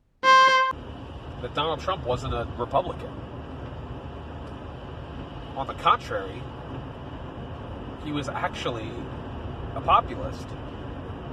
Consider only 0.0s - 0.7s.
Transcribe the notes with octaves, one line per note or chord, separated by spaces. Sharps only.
C5